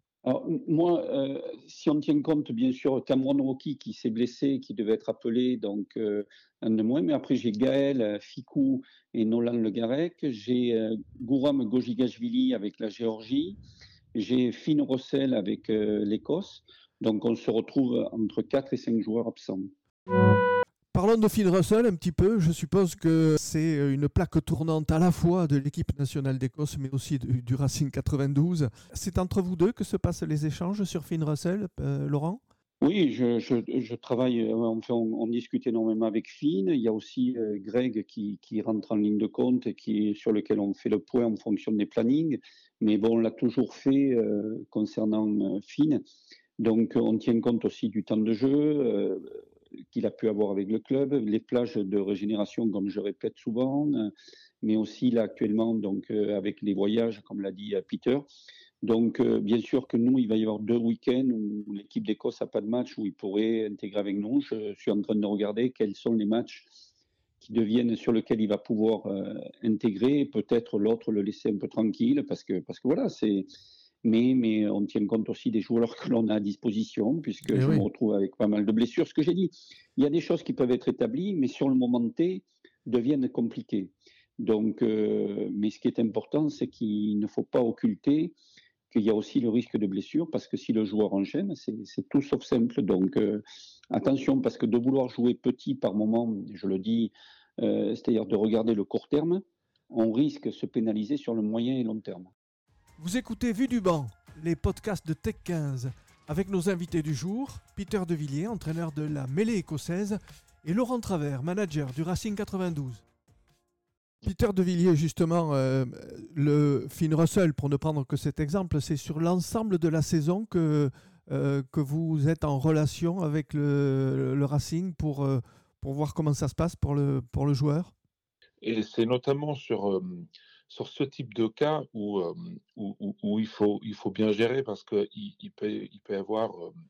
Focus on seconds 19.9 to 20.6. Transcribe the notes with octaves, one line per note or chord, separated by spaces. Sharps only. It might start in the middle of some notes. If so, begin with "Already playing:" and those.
G#2 F#3 B4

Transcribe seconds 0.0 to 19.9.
Alors, moi, si on tient compte, bien sûr, Cameron Rocky qui s'est blessé, qui devait être appelé, donc un de moins, mais après j'ai Gaël, Fikou et Nolan Le Garec, j'ai Gouram Gojigashvili avec la Géorgie, j'ai Finn Rossel avec l'Écosse, donc on se retrouve entre 4 et 5 joueurs absents.